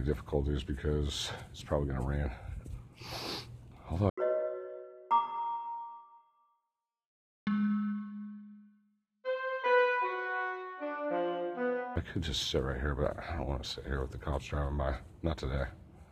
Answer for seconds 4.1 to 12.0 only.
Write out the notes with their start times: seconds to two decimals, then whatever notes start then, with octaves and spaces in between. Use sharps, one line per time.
4.17 F#4 B4 C#5 D#5
5.11 A#5 D6
7.47 G#3
9.26 C5
9.63 B4
10.02 F#4
10.80 D4
11.10 F3
11.57 B3